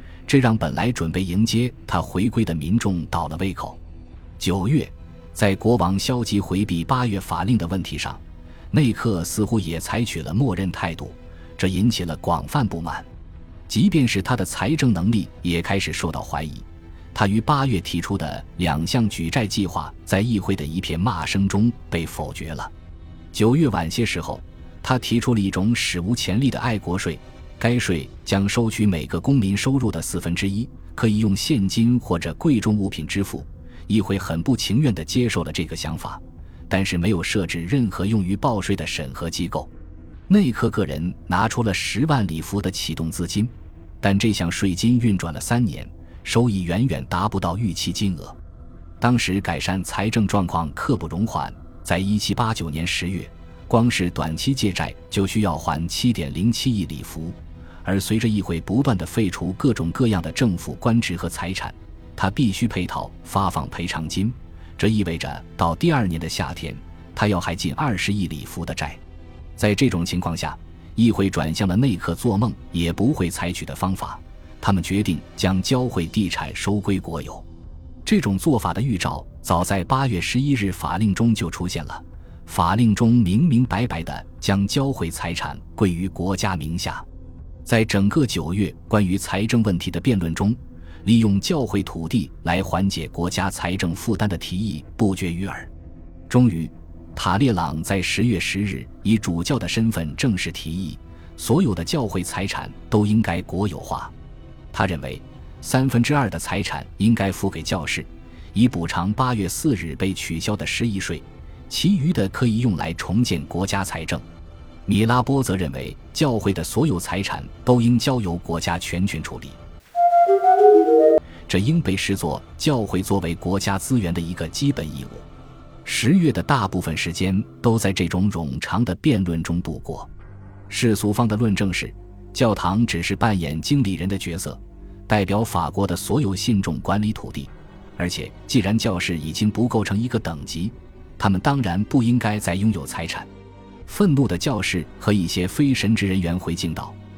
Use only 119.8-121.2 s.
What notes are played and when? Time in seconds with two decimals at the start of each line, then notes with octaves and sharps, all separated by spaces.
119.96 F5
120.10 F5
120.28 G4
120.43 F#5
120.58 G#4
120.74 E4
120.86 A#4
120.99 D#5